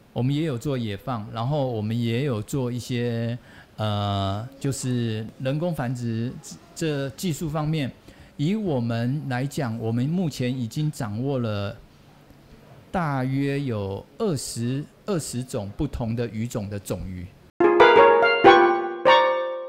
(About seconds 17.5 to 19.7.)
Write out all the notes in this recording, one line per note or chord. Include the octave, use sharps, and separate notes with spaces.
F4 G#4
G#4 A#4 B4 F5 B5 D6
G#4 A#4 C#5
F5
F4 G4 B4 G5 C#6
C5 D5 A#5 C#6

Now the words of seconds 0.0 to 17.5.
我们也有做野放，然后我们也有做一些呃，就是人工繁殖这技术方面。以我们来讲，我们目前已经掌握了大约有二十二十种不同的鱼种的种鱼，